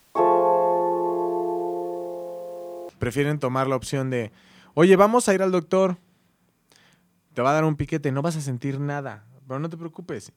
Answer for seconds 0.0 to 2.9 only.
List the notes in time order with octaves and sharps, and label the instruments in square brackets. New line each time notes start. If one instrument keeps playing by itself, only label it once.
[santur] F3 A3 G#4 C#6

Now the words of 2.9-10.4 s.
Prefieren tomar la opción de, oye, vamos a ir al doctor, te va a dar un piquete, no vas a sentir nada, pero no te preocupes,